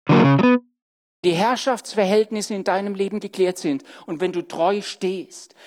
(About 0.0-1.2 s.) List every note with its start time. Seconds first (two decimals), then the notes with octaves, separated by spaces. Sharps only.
0.09 D3 F#3 A#3
0.24 C#3
0.39 F#3
0.43 B3